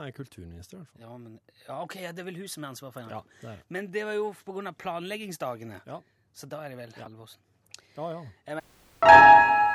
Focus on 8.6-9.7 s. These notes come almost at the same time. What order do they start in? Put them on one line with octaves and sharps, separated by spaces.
E5 A#5 G#5